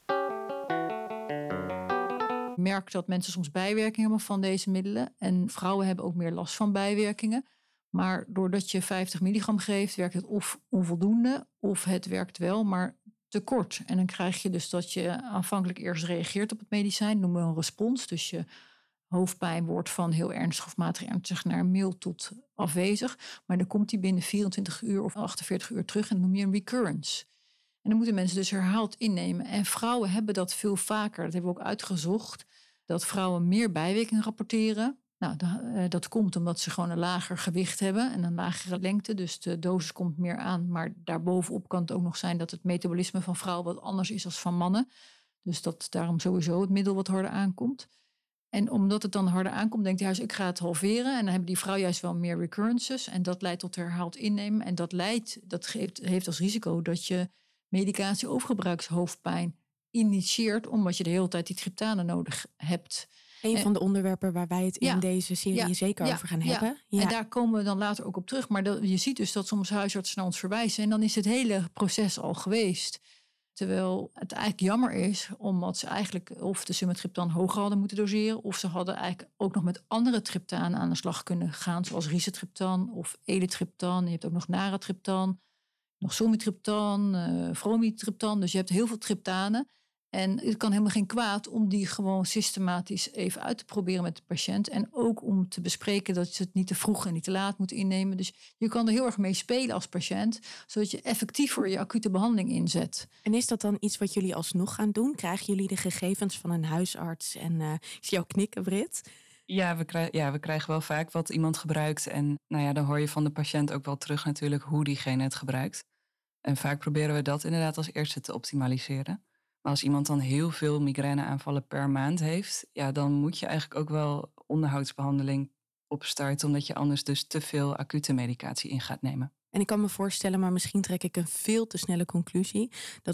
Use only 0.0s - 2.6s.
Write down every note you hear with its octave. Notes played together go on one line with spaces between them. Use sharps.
C#4 G4
A3
C#4
E3 F#4
A3
A3
D3
F#2
F#3
B3 G4
B3
A4
B3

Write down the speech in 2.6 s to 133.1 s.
merkt dat mensen soms bijwerkingen hebben van deze middelen. En vrouwen hebben ook meer last van bijwerkingen. Maar doordat je 50 milligram geeft, werkt het of onvoldoende, of het werkt wel, maar te kort. En dan krijg je dus dat je aanvankelijk eerst reageert op het medicijn, noemen we een respons. Dus je hoofdpijn wordt van heel ernstig of matig ernstig naar mild tot afwezig. Maar dan komt die binnen 24 uur of 48 uur terug en dat noem je een recurrence. En dan moeten mensen dus herhaald innemen. En vrouwen hebben dat veel vaker. Dat hebben we ook uitgezocht. Dat vrouwen meer bijwerkingen rapporteren. Nou, eh, dat komt omdat ze gewoon een lager gewicht hebben en een lagere lengte. Dus de dosis komt meer aan. Maar daarbovenop kan het ook nog zijn dat het metabolisme van vrouwen wat anders is dan van mannen. Dus dat daarom sowieso het middel wat harder aankomt. En omdat het dan harder aankomt, denkt hij juist, ik ga het halveren. En dan hebben die vrouw juist wel meer recurrences. En dat leidt tot herhaald innemen. En dat leidt, dat geeft, heeft als risico dat je medicatie overgebruikshoofdpijn initieert, omdat je de hele tijd die triptanen nodig hebt. Een En- van de onderwerpen waar wij het in Ja. deze serie Ja. zeker Ja. over gaan hebben. Ja. En daar komen we dan later ook op terug. Maar dat, je ziet dus dat soms huisartsen naar ons verwijzen. En dan is het hele proces al geweest. Terwijl het eigenlijk jammer is, omdat ze eigenlijk of de sumatriptan hoger hadden moeten doseren. Of ze hadden eigenlijk ook nog met andere triptanen aan de slag kunnen gaan. Zoals risatriptan of elitriptan. Je hebt ook nog naratriptan. Nog somitriptan, eh fromitriptan. Dus je hebt heel veel triptanen. En het kan helemaal geen kwaad om die gewoon systematisch even uit te proberen met de patiënt. En ook om te bespreken dat je het niet te vroeg en niet te laat moet innemen. Dus je kan er heel erg mee spelen als patiënt, zodat je effectiever je acute behandeling inzet. En is dat dan iets wat jullie alsnog gaan doen? Krijgen jullie de gegevens van een huisarts? En eh, ik zie jou knikken, Brit. Ja we, krijgen, ja, we krijgen wel vaak wat iemand gebruikt. En nou ja, dan hoor je van de patiënt ook wel terug natuurlijk hoe diegene het gebruikt. En vaak proberen we dat inderdaad als eerste te optimaliseren. Maar als iemand dan heel veel migraineaanvallen per maand heeft, ja, dan moet je eigenlijk ook wel onderhoudsbehandeling opstarten, omdat je anders dus te veel acute medicatie in gaat nemen. En ik kan me voorstellen, maar misschien trek ik een veel te snelle conclusie, dat